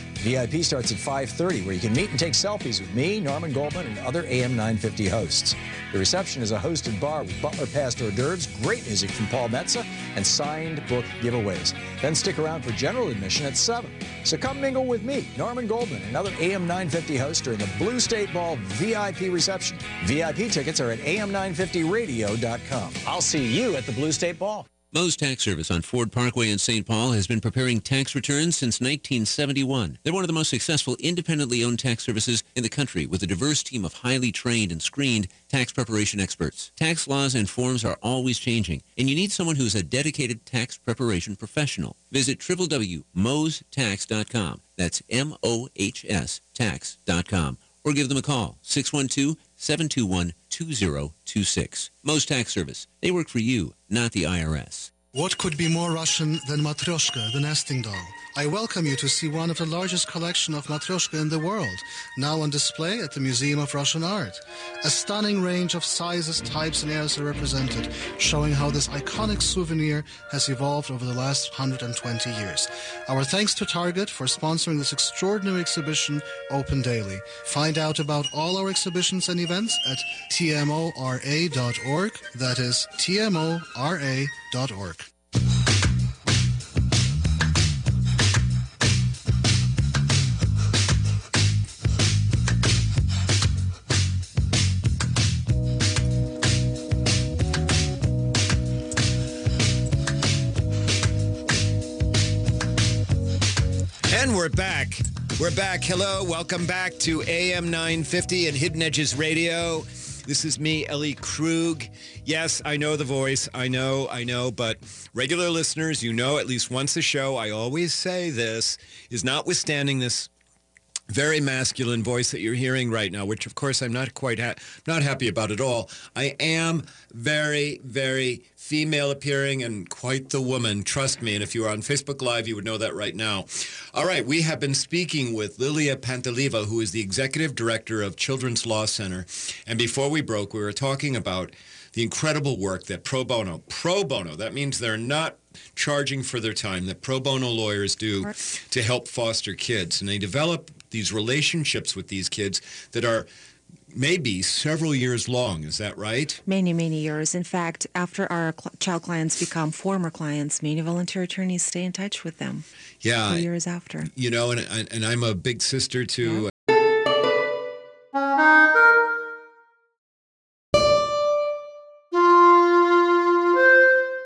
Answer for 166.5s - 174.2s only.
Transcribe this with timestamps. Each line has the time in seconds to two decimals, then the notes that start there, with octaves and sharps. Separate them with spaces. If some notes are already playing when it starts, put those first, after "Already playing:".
166.68 A4
167.06 D5
167.23 B4
168.14 C#4
168.37 D#4
168.75 A#4
170.74 D5
172.12 F4
173.55 C5